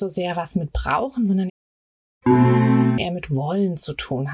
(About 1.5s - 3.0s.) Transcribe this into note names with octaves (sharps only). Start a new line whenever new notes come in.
B2 A3 C4